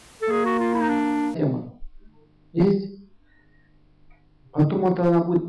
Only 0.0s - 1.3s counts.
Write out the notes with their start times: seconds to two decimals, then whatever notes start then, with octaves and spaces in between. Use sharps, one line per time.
0.22 A4
0.30 A#3 G#4
0.45 F#4
0.60 F4
0.74 E4
0.81 D#4
0.89 D4